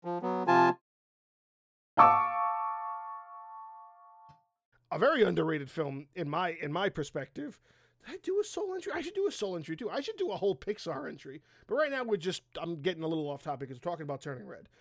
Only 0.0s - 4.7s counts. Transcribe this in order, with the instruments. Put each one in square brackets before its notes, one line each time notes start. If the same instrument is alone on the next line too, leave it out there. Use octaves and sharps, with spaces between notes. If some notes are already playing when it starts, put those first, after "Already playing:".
[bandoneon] F3
F#3 B3
C3 F3 F4 G#5 A5
[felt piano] F5 A5 C#6 D6 E6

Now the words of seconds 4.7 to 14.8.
a very underrated film in my in my perspective. I do a soul entry? I should do a soul entry too. I should do a whole Pixar entry. But right now we're just I'm getting a little off topic because we're talking about Turning Red.